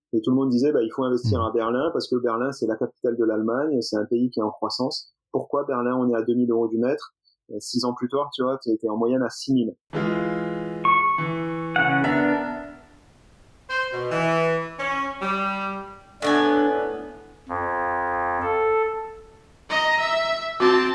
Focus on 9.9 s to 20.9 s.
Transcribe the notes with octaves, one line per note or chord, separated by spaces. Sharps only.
E3 G#3 F4
C#6
E3
C#3 F#5
B3 D4 A#4 E5
C5
B2
E3
C#4
G3
A2 B3 D4 G#5
F2
A4
D#5 A#5
E5
C4 F#4 A5